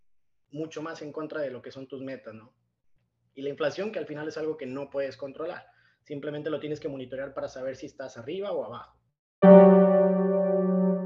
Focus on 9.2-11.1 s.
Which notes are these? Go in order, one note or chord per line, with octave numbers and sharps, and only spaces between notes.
F#3 G4 D5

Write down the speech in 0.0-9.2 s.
mucho más en contra de lo que son tus metas, ¿no? Y la inflación, que al final es algo que no puedes controlar. Simplemente lo tienes que monitorear para saber si estás arriba o abajo,